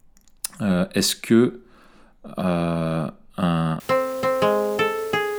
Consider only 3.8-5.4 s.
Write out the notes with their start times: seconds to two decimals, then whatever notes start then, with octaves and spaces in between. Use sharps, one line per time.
3.89 C4
4.23 C4
4.42 G#3
4.79 A4
5.13 G#4